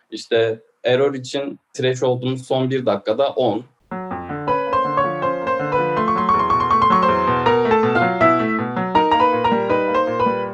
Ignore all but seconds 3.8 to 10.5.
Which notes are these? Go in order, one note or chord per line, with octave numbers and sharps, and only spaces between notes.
F#3
F2
D3
C#4 B4 B5
A#3
C5 C6
D3
C#5 C#6
F3
C#4 C5 C6
A#3
C5 C6
D3
B4 B5
F3
A3 C6
C#6
F#3 C6
C#6
E2
C6
B2 C#6
C6
A3 C#6
C6
F#3 C#6
C5 C6
E2
B2
B2 A#4 A#5
A3
A4 A5
B2
F4 F5
F#3
B2 E4 E5
A3
B2
F#3
D#4 A#4 A#5
A#3 A#5
B4 B5
A#2
A#4 A#5
G3
D#4 B4 B5
A#3
C5 C6
A#2
B4 B5
G3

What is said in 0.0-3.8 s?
İşte error için threshold'umuz son bir dakikada 10.